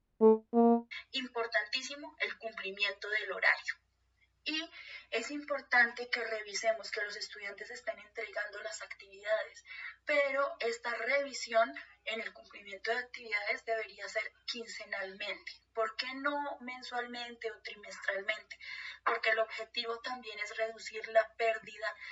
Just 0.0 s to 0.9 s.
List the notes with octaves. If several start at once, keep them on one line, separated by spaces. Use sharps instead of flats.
A3
A#3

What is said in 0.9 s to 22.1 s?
importantísimo el cumplimiento del horario. Y es importante que revisemos que los estudiantes estén entregando las actividades, pero esta revisión en el cumplimiento de actividades debería ser quincenalmente. ¿Por qué no mensualmente o trimestralmente? Porque el objetivo también es reducir la pérdida